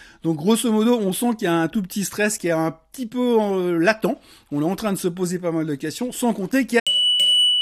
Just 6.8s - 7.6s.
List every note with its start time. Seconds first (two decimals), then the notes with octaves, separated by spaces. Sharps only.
6.87 F#7
7.20 F#7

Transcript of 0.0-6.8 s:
Donc grosso modo, on sent qu'il y a un tout petit stress qui est un petit peu euh, latent. On est en train de se poser pas mal de questions, sans compter qu'il y